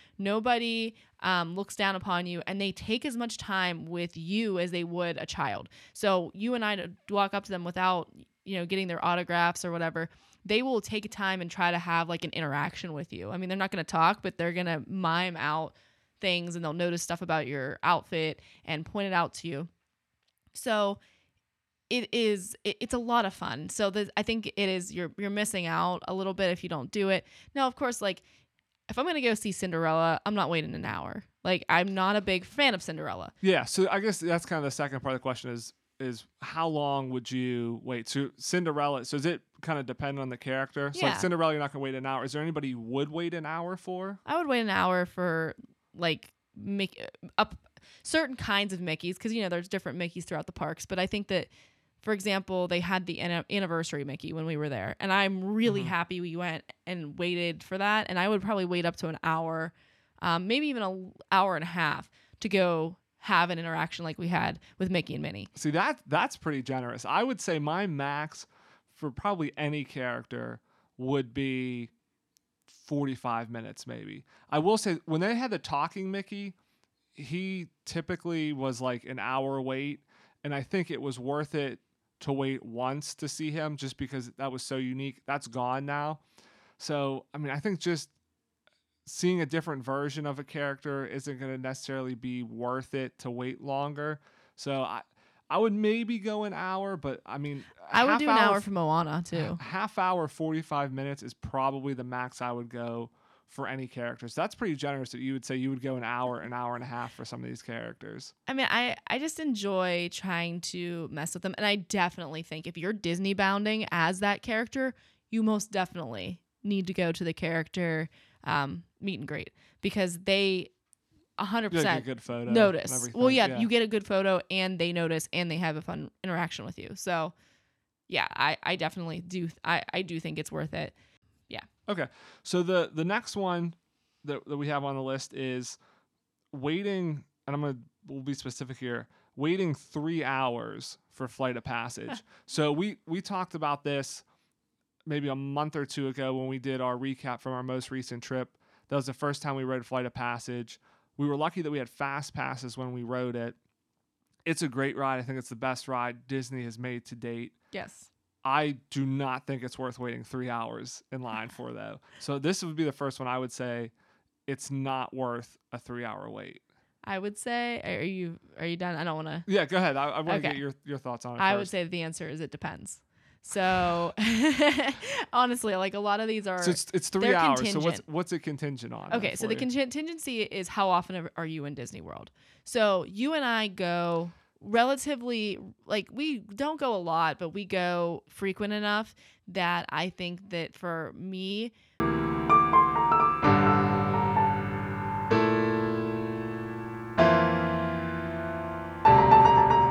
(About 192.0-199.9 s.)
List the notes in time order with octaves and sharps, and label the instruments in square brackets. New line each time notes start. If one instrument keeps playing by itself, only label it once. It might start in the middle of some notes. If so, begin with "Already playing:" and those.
Already playing: [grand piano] D2 C3 E3 A#3 E4 [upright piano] D6
[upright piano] D6
C6
A#5
E6
D6
[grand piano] A1 G2 D3 [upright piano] D6
[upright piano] E6
A#5
A5
[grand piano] A#2 A3 E4
[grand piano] F2 E3 A#3 F4 C5 [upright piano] E5
[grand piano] E1 D2 C3 G3 [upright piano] A5
[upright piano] A#5
A5
A#5
A5
A#5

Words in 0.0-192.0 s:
Nobody um, looks down upon you, and they take as much time with you as they would a child. So you and I walk up to them without you know getting their autographs or whatever. They will take time and try to have like an interaction with you. I mean, they're not going to talk, but they're going to mime out things and they'll notice stuff about your outfit and point it out to you. So it is it, it's a lot of fun. So the, I think it is you're you're missing out a little bit if you don't do it. Now, of course, like if I'm gonna go see Cinderella, I'm not waiting an hour. Like I'm not a big fan of Cinderella. Yeah, so I guess that's kind of the second part of the question is is how long would you wait? So Cinderella, so is it kind of depend on the character? So Yeah. like Cinderella, you're not gonna wait an hour. Is there anybody you would wait an hour for? I would wait an hour for like Mickey up certain kinds of Mickeys because you know there's different Mickeys throughout the parks. But I think that, for example, they had the anniversary Mickey when we were there, and I'm really happy we went and waited for that. And I would probably wait up to an hour, um, maybe even an hour and a half to go have an interaction like we had with Mickey and Minnie. See that that's pretty generous. I would say my max for probably any character would be 45 minutes maybe. I will say when they had the talking Mickey, he typically was like an hour wait and I think it was worth it to wait once to see him just because that was so unique. That's gone now. So, I mean, I think just seeing a different version of a character isn't going to necessarily be worth it to wait longer. So, I I would maybe go an hour, but I mean, I would do an hour for Moana too. half hour 45 minutes is probably the max i would go for any characters that's pretty generous that you would say you would go an hour an hour and a half for some of these characters I mean, I I just enjoy trying to mess with them, and I definitely think if you're Disney bounding as that character, you most definitely need to go to the character um, meet and greet because they hundred You get a percent good photo notice. Well, yeah, yeah. you get a good photo, and they notice, and they have a fun interaction with you. So, yeah, I I definitely do. I I do think it's worth it. Yeah. okay. So the the next one that, that we have on the list is waiting and i'm gonna we'll be specific here waiting three hours for flight of passage. So we we talked about this maybe a month or two ago when we did our recap from our most recent trip. That was the first time we rode flight of passage. We were lucky that we had fast passes when we rode it. It's a great ride. I think it's the best ride disney has made to date. Yes. I do not think it's worth waiting three hours in line for though. So this would be the first one I would say it's not worth a three hour wait. I would say. Are you are you done? I don't want to. Yeah, go ahead. I, I want to Okay. get your your thoughts on it. I would say the answer is it depends. So honestly, like a lot of these are. So it's, it's 3 they're hours. So what's contingent. what's it contingent on? Okay, so the you? contingency is how often are you in Disney World? So you and I go relatively like we don't go a lot, but we go frequent enough that I think that for me